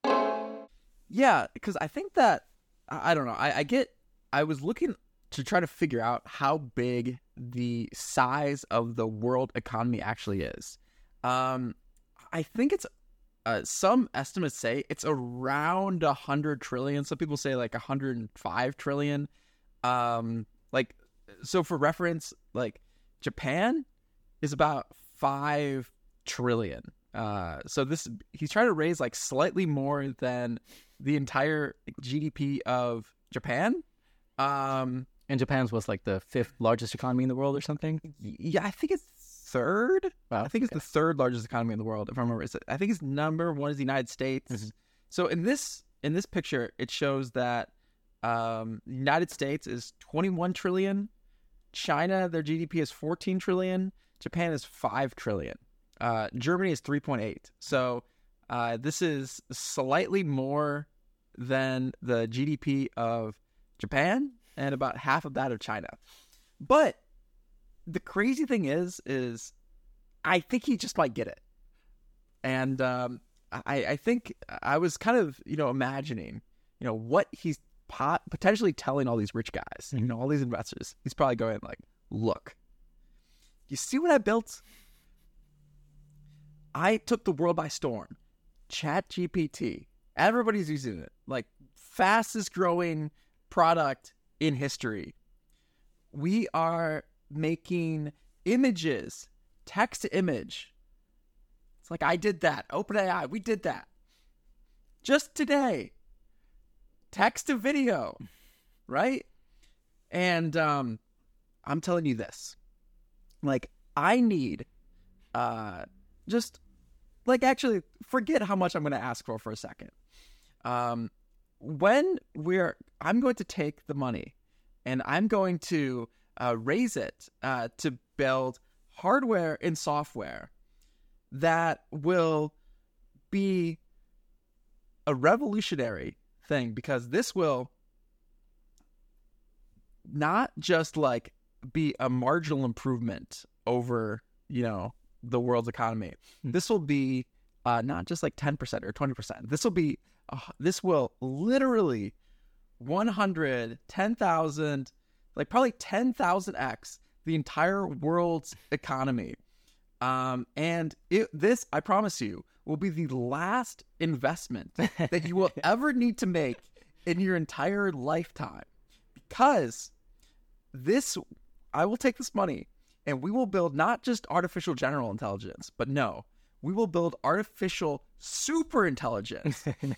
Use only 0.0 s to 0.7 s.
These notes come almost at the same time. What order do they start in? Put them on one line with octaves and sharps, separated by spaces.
C#4 C5 A3